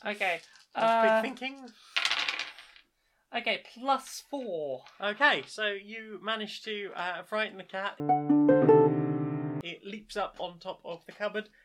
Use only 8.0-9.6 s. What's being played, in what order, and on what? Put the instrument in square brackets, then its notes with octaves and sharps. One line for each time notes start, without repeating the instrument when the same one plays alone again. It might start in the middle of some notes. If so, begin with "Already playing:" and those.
Already playing: [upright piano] D3
[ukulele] F#5
D4
[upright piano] D3 [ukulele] C5
[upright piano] C3 D#3
[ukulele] A4